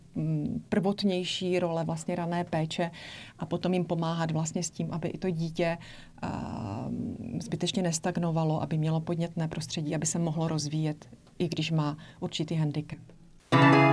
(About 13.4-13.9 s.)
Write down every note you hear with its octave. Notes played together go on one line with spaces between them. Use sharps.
C#3 E3
A5
G#4 G#5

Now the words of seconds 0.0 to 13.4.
prvotnější role vlastně rané péče a potom jim pomáhat vlastně s tím, aby i to dítě uh, zbytečně nestagnovalo, aby mělo podnětné prostředí, aby se mohlo rozvíjet, i když má určitý handicap.